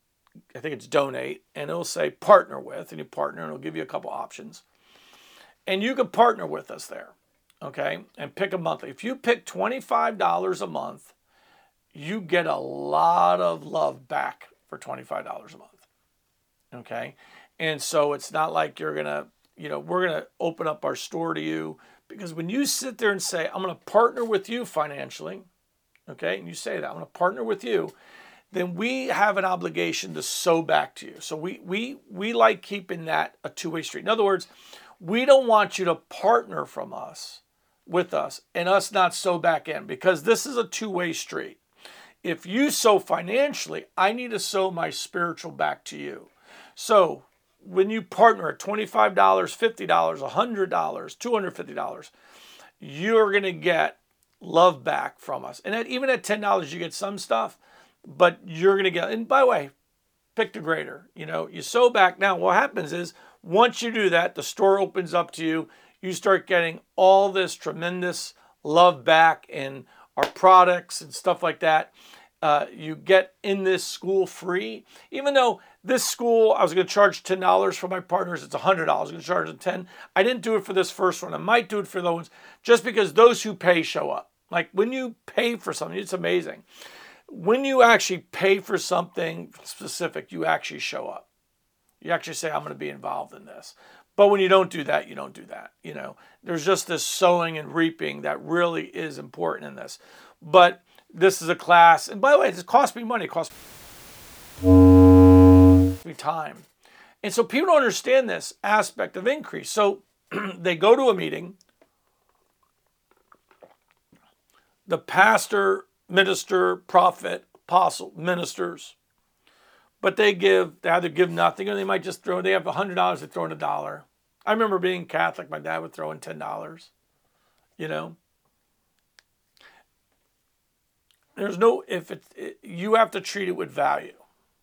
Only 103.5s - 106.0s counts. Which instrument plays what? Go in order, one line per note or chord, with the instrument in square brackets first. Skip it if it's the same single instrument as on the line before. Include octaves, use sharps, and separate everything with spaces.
[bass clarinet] F#2